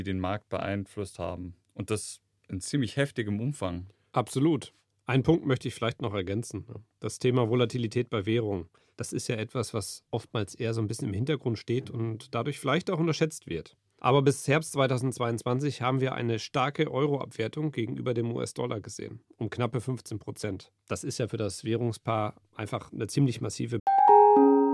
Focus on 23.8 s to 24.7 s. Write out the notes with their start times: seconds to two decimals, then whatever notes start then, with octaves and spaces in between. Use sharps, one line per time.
23.87 G5
23.98 G#5
24.08 G#4 A#5
24.36 C#4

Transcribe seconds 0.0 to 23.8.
den Markt beeinflusst haben. Und das in ziemlich heftigem Umfang. Absolut. Einen Punkt möchte ich vielleicht noch ergänzen. Das Thema Volatilität bei Währungen. Das ist ja etwas, was oftmals eher so ein bisschen im Hintergrund steht und dadurch vielleicht auch unterschätzt wird. Aber bis Herbst 2022 haben wir eine starke Euro-Abwertung gegenüber dem US-Dollar gesehen, um knappe 15 Prozent. Das ist ja für das Währungspaar einfach eine ziemlich massive